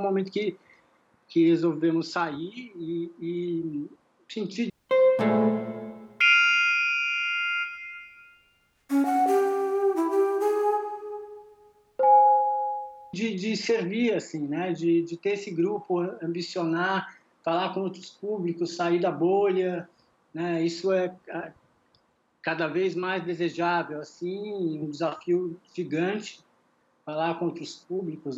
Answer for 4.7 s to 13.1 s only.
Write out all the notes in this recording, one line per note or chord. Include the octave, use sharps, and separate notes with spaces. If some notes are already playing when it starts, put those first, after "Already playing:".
C5
A#2 G#3 A3
F6 C7 D7 D#7 F7
C#4
F#5
G4
E4
G4
G#4
C5 G#5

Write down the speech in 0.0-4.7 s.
momento que, que resolvemos sair e, e sentir